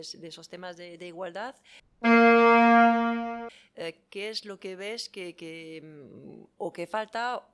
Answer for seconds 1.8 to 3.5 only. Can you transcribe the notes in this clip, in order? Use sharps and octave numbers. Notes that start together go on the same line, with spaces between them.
A#3